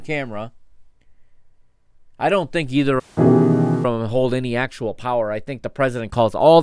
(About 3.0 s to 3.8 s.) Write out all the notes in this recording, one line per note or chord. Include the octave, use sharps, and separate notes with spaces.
B2 D#3 E3 C#4 G4 G#4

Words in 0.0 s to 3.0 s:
camera. I don't think either